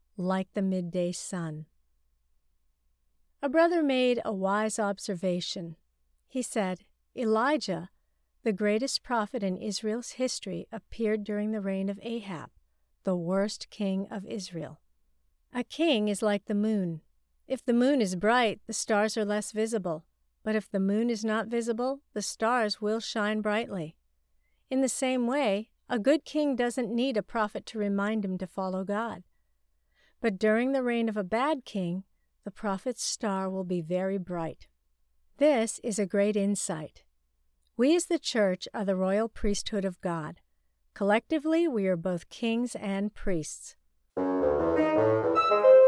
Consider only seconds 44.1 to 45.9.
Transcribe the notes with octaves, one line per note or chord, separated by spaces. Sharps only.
F#2
D2
E2
D#4
A2
E2
E6
G#3
C5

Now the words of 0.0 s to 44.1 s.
like the midday sun. A brother made a wise observation. He said, Elijah, the greatest prophet in Israel's history, appeared during the reign of Ahab, the worst king of Israel. A king is like the moon. If the moon is bright, the stars are less visible, but if the moon is not visible, the stars will shine brightly. In the same way, a good king doesn't need a prophet to remind him to follow God. But during the reign of a bad king, the prophet's star will be very bright. This is a great insight. We as the Church are the royal priesthood of God. Collectively, we are both kings and priests.